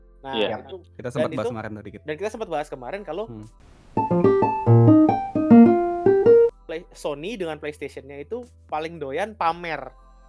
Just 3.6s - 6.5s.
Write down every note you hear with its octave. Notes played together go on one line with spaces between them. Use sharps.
A5
F3
G4
A5
A#2
D#4
G5
D#4
A#3
F4
G4
A#4